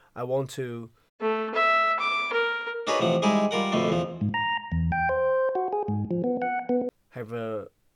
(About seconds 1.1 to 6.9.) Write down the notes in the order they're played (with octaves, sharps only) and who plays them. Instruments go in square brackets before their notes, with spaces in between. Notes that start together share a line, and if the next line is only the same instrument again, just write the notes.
[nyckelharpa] A3
E5
D6
A#4
[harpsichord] D4 D#4 F#4 G#4 B4 C#5
A1 C3 F3 F#5
G3 G#3 D#4 E4 G#4
G3 F4 A#4 F#5
F2 B2 D3 A3
E2 F3
[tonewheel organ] G#2
A#5
E2
G5
C5
F#4
G#4
G#2
F3
B3
F#5
B3